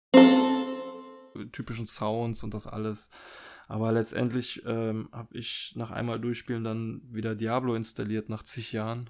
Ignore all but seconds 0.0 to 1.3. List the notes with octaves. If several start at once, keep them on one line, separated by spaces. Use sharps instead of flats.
C4 A4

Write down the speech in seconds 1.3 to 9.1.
typischen Sounds und das alles. Aber letztendlich ähm, habe ich nach einmal durchspielen dann wieder Diablo installiert nach zig Jahren